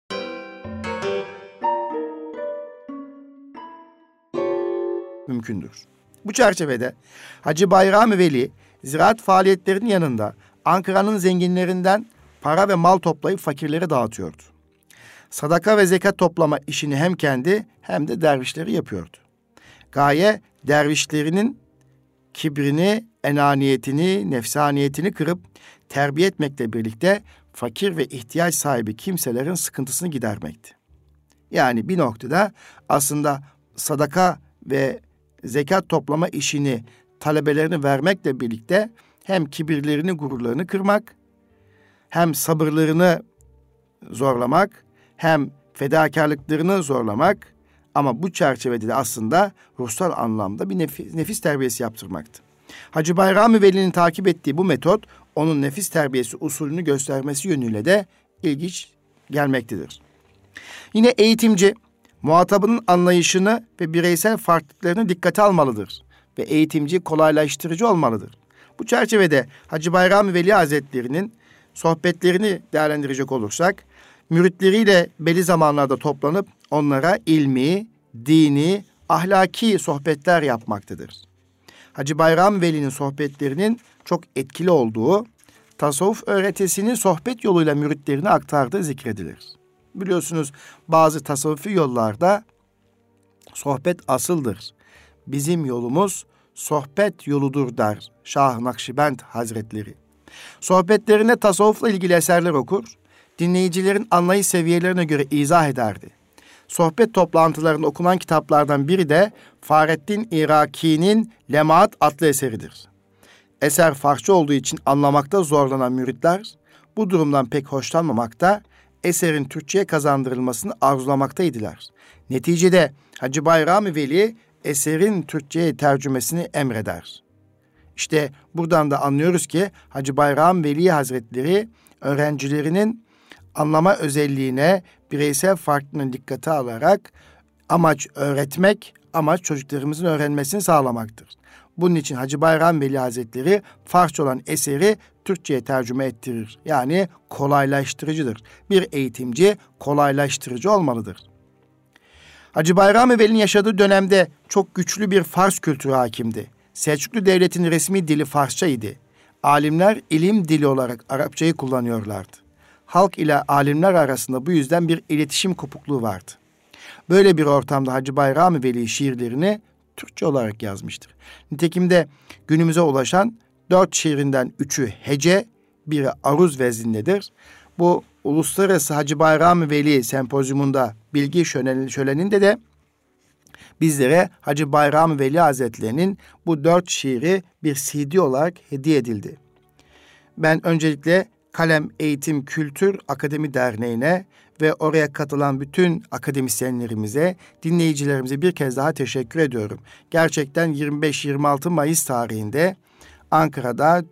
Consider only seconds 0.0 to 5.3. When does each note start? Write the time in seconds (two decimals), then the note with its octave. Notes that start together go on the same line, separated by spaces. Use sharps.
0.10 G3 B3 E4 C5 G5 C6
0.64 F#2 A3
0.84 F#3 A#4 C5 G#6 C#7
1.02 G3 G4 B4 D5
1.61 F4 D5 G5 A#5
1.90 D#4 E4 A#4
2.33 B4 D5
2.88 C#4
3.55 E4 B5
4.34 F4 G4 A4 C#5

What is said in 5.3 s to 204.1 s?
mümkündür. Bu çerçevede Hacı Bayram Veli ziraat faaliyetlerinin yanında Ankara'nın zenginlerinden para ve mal toplayıp fakirlere dağıtıyordu. Sadaka ve zekat toplama işini hem kendi hem de dervişleri yapıyordu. Gaye dervişlerinin kibrini, enaniyetini, nefsaniyetini kırıp terbiye etmekle birlikte fakir ve ihtiyaç sahibi kimselerin sıkıntısını gidermekti. Yani bir noktada aslında sadaka ve zekat toplama işini talebelerine vermekle birlikte hem kibirlerini, gururlarını kırmak, hem sabırlarını zorlamak, hem fedakarlıklarını zorlamak ama bu çerçevede de aslında ruhsal anlamda bir nefis, nefis terbiyesi yaptırmaktı. Hacı Bayram Veli'nin takip ettiği bu metot onun nefis terbiyesi usulünü göstermesi yönüyle de ilginç gelmektedir. Yine eğitimci muhatabının anlayışını ve bireysel farklılıklarını dikkate almalıdır ve eğitimci kolaylaştırıcı olmalıdır. Bu çerçevede Hacı Bayram Veli Hazretleri'nin sohbetlerini değerlendirecek olursak, müritleriyle belli zamanlarda toplanıp onlara ilmi, dini, ahlaki sohbetler yapmaktadır. Hacı Bayram Veli'nin sohbetlerinin çok etkili olduğu, tasavvuf öğretisini sohbet yoluyla müritlerine aktardığı zikredilir. Biliyorsunuz bazı tasavvufi yollarda sohbet asıldır. Bizim yolumuz sohbet yoludur der Şah Nakşibend Hazretleri. Sohbetlerinde tasavvufla ilgili eserler okur, dinleyicilerin anlayış seviyelerine göre izah ederdi. Sohbet toplantılarında okunan kitaplardan biri de Fahrettin Iraki'nin Lemaat adlı eseridir. Eser Farsça olduğu için anlamakta zorlanan müritler bu durumdan pek hoşlanmamakta, eserin Türkçe'ye kazandırılmasını arzulamaktaydılar. Neticede Hacı Bayram Veli eserin Türkçe'ye tercümesini emreder. İşte buradan da anlıyoruz ki Hacı Bayram Veli Hazretleri öğrencilerinin anlama özelliğine bireysel farklılığını dikkate alarak amaç öğretmek, amaç çocuklarımızın öğrenmesini sağlamaktır. Bunun için Hacı Bayram Veli Hazretleri Farsça olan eseri Türkçe'ye tercüme ettirir. Yani kolaylaştırıcıdır. Bir eğitimci kolaylaştırıcı olmalıdır. Hacı Bayram Veli'nin yaşadığı dönemde çok güçlü bir Fars kültürü hakimdi. Selçuklu Devleti'nin resmi dili Farsça idi. Alimler ilim dili olarak Arapçayı kullanıyorlardı. Halk ile alimler arasında bu yüzden bir iletişim kopukluğu vardı. Böyle bir ortamda Hacı Bayram Veli şiirlerini Türkçe olarak yazmıştır. Nitekim de günümüze ulaşan dört şiirinden üçü hece, biri aruz vezindedir. Bu Uluslararası Hacı Bayram Veli Sempozyumunda bilgi şöleninde de bizlere Hacı Bayram Veli Hazretlerinin bu dört şiiri bir CD olarak hediye edildi. Ben öncelikle Kalem Eğitim Kültür Akademi Derneği'ne ve oraya katılan bütün akademisyenlerimize, dinleyicilerimize bir kez daha teşekkür ediyorum. Gerçekten 25-26 Mayıs tarihinde Ankara'da